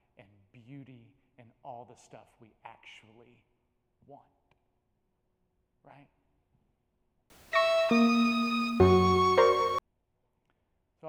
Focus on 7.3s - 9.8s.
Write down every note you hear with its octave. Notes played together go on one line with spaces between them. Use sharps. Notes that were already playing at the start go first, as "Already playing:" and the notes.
E5 C#6 A#6
A#3 D#6
F#2 F#4 C#6
A#4 C5 D5